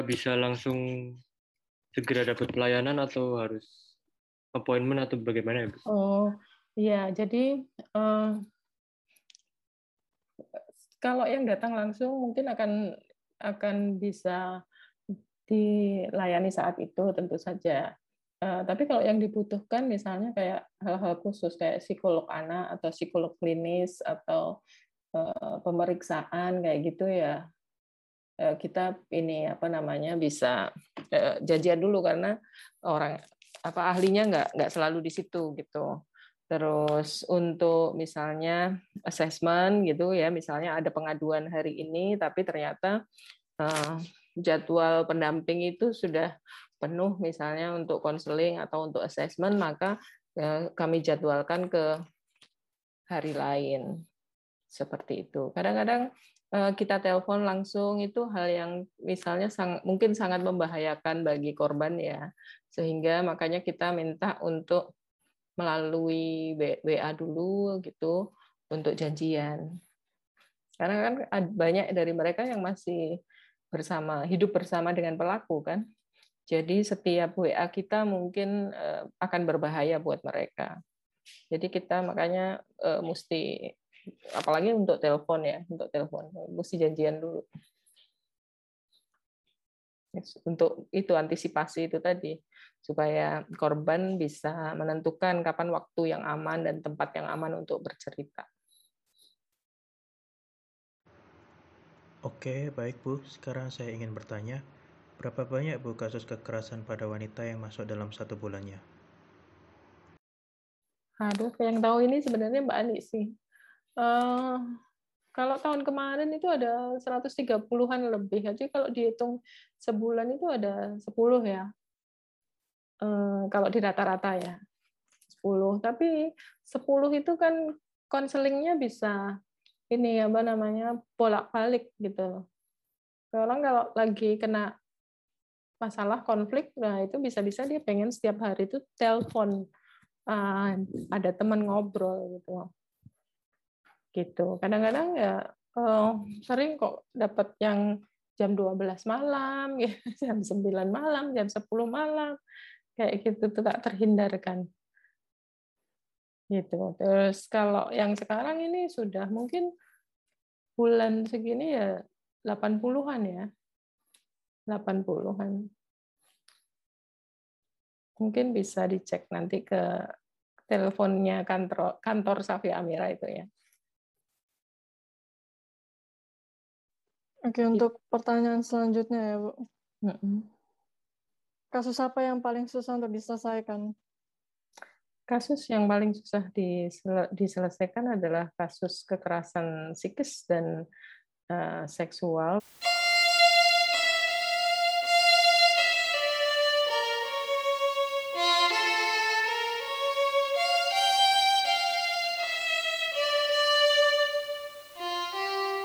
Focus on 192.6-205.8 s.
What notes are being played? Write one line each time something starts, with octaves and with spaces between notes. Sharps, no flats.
F5
E5
F5
F5
E5
D5
A#4
C#5
F4
A4
A#4
C#5
F5
G5
F5
E5
D5
D5
F4
G4